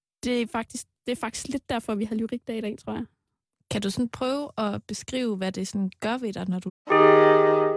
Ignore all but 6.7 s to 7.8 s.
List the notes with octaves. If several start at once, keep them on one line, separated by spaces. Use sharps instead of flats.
D#3 G4 G#4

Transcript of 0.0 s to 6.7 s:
det, er faktisk, det er faktisk lidt derfor, vi har lyrikdag i dag, tror jeg. Kan du sådan prøve at beskrive, hvad det sådan gør ved dig, når du